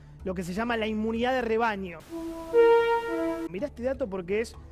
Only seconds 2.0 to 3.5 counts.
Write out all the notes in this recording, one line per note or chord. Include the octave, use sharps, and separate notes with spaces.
E4
A#4
E4